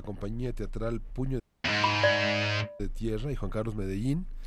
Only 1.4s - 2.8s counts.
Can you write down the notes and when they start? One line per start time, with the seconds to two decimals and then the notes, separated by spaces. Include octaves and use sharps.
1.65 E2 G#2
1.84 B5
2.03 D5